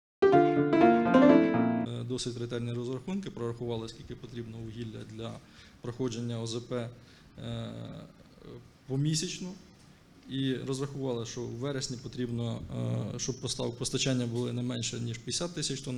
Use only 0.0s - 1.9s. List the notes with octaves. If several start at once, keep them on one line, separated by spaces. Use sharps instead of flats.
G4
D3 F4
D3
E4
A#3 F4
F3
C4
D4
A3 E4
A#2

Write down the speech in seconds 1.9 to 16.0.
досить ретельні розрахунки, прорахували, скільки потрібно вугілля для проходження ОЗП помісячно. І розрахували, що в вересні потрібно, е, щоб постав- постачання були не менше, ніж 50 тисяч тонн